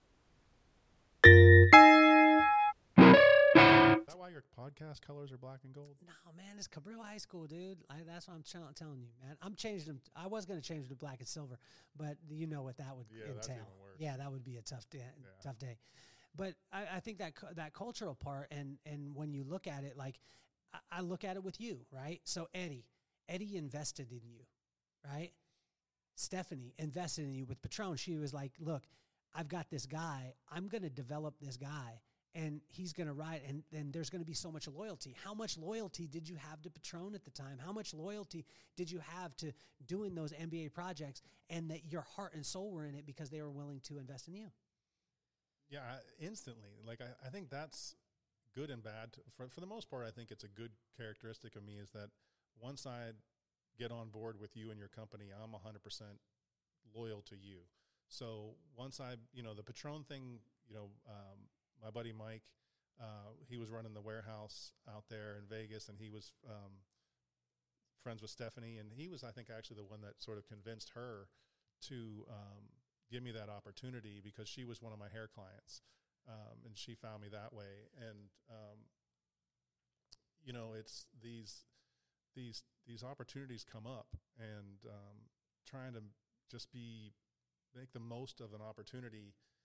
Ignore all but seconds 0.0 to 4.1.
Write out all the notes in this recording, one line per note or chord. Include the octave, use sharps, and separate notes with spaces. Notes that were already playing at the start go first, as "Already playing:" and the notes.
F#2 F4 A#4 A6 A#6
D#4 D#5 G#5 E6 C7
F#3 C4 D#4 E4 A#4
C#5 D5
E4 C5 C#5 F#5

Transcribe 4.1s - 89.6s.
Is that why your podcast colors are black and gold? No, man, it's Cabrillo High School, dude. Like, that's what I'm t- telling you, man. I'm changing them. I was going to change them to black and silver, but you know what that would yeah, entail. Yeah, that would be a tough day. Yeah. Tough day. But I, I, think that that cultural part, and and when you look at it, like I, I look at it with you, right? So Eddie, Eddie invested in you, right? Stephanie invested in you with Patron. She was like, "Look, I've got this guy. I'm going to develop this guy." And he's going to ride and then there's going to be so much loyalty. How much loyalty did you have to patron at the time? How much loyalty did you have to doing those nba projects and that your heart and soul were in it because they were willing to invest in you? Yeah instantly. Like i, I think that's good and bad. For, for the most part i think it's a good characteristic of me is that once i get on board with you and your company i'm 100% loyal to you. So once i you know the patron thing you know um, my buddy Mike, uh, he was running the warehouse out there in Vegas, and he was um, friends with Stephanie, and he was, I think, actually the one that sort of convinced her to um, give me that opportunity because she was one of my hair clients, um, and she found me that way. And um, you know, it's these these these opportunities come up, and um, trying to just be make the most of an opportunity